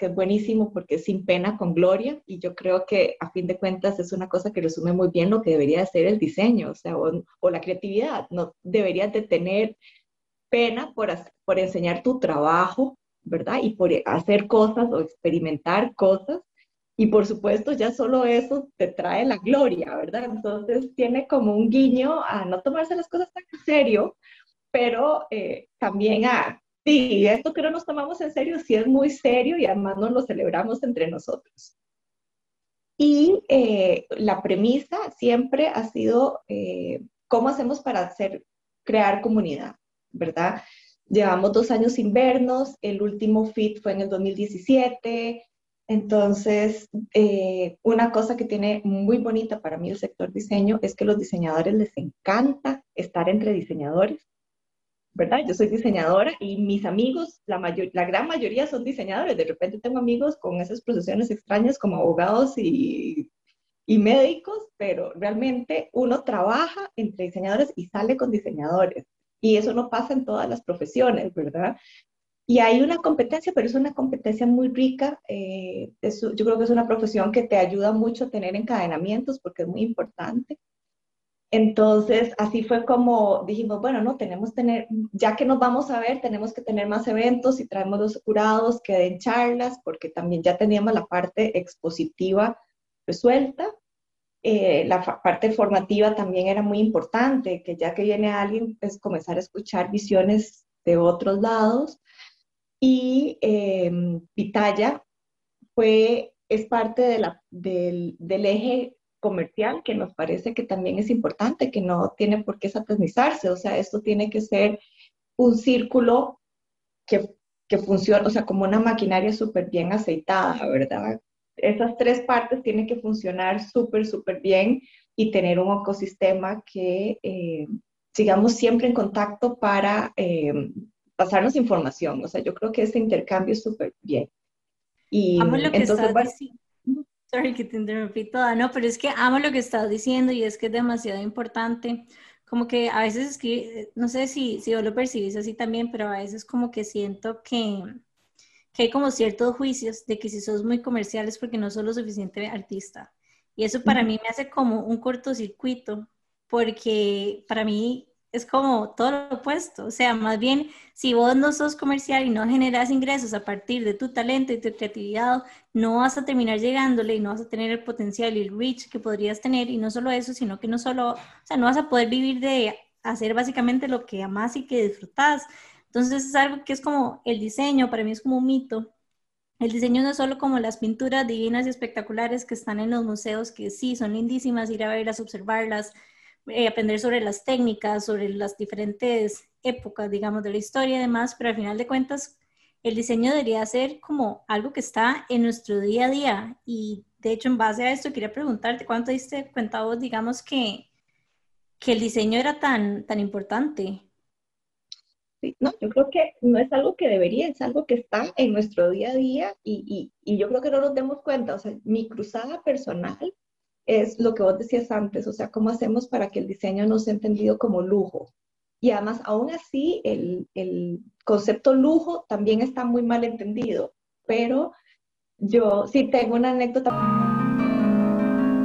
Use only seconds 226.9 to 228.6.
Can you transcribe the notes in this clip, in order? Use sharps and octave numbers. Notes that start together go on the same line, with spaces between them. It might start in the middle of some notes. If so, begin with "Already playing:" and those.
Already playing: C#3 F3 A#3 D#5 F5
G#3
F3
C4
D#3 D5 E5
G#3
D#3
C4
C#4